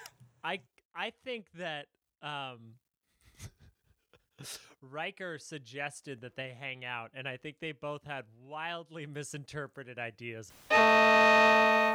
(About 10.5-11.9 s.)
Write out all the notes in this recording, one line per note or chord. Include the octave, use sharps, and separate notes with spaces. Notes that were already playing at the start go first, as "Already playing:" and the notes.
A3 D#5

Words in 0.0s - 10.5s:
I I think that um Riker suggested that they hang out, and I think they both had wildly misinterpreted ideas